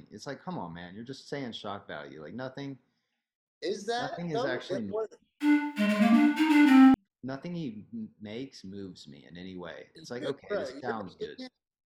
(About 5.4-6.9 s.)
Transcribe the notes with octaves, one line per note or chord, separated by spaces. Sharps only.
D4
G#3
G#3
A#3
D4
D#4
D4
C4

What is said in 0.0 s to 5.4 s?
You. It's like, come on, man, you're just saying shock value. Like nothing. Is that nothing is actually? What,